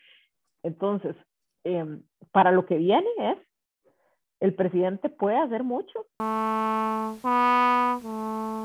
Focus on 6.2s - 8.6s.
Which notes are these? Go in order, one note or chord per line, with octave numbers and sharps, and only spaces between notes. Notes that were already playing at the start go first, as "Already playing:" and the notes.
Already playing: A3
B3
A3